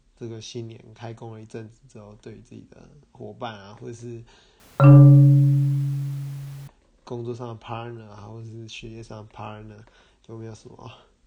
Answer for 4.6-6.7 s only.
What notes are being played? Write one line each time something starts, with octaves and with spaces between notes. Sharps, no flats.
C#3 D4